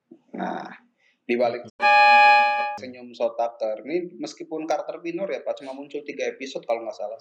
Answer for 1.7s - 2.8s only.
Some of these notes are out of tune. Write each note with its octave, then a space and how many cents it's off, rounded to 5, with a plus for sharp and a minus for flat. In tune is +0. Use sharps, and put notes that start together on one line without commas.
D5 +15 G#5 +0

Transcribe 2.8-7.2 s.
senyum Sotaker ini meskipun karakter minor ya Pak cuma muncul tiga episode kalau nggak salah